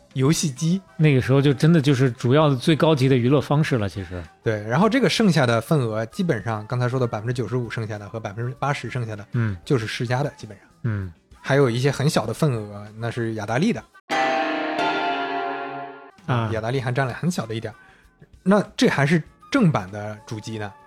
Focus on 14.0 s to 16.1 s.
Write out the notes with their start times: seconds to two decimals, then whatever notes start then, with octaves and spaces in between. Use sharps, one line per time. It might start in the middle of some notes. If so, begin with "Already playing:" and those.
14.11 C3 D#3 F4 G4 A4 G5
14.79 C#3 G4 A4 F5